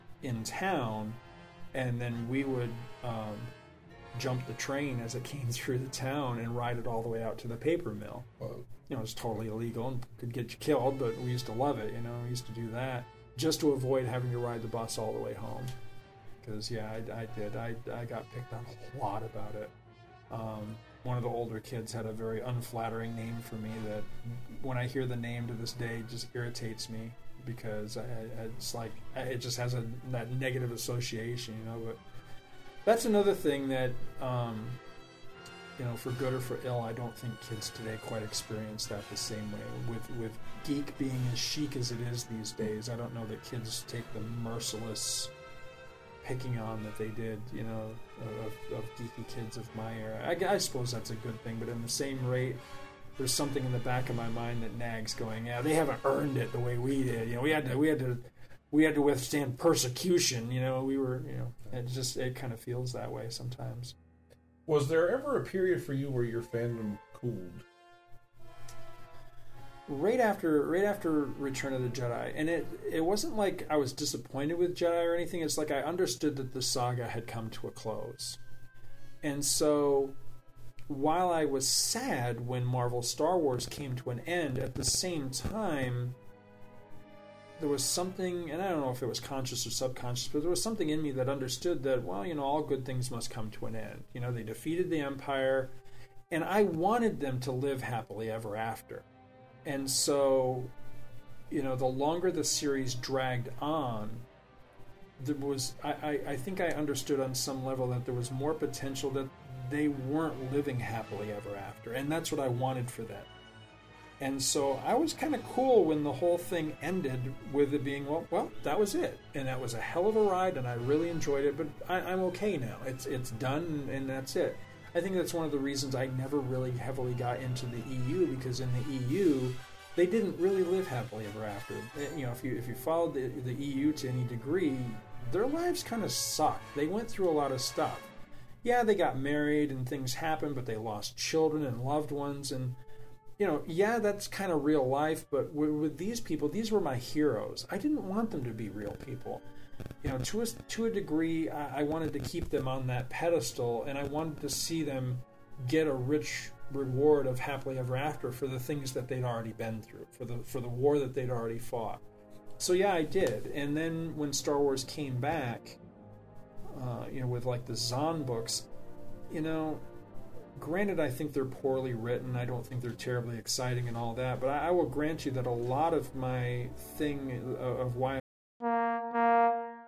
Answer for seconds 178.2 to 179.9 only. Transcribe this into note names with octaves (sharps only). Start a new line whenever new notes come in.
A#3
A#3